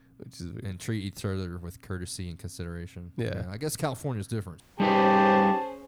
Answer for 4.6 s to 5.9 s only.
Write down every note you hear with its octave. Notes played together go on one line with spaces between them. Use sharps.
G3 C#4 D#4 G4 G#4 B4 C5 A5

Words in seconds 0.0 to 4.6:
Which is. And treat each other with courtesy and consideration. Yeah. I guess California's different.